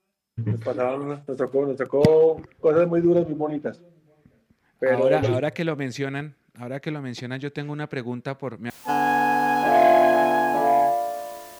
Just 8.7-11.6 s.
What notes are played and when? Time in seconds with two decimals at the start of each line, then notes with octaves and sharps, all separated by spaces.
8.86 D3 B3 G#5
9.63 F4 D5 E5
10.54 D5 F5 B5